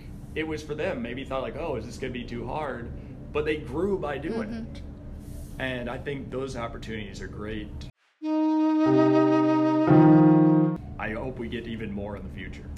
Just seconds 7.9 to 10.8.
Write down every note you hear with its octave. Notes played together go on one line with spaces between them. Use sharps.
D#4
C3
D#3 F3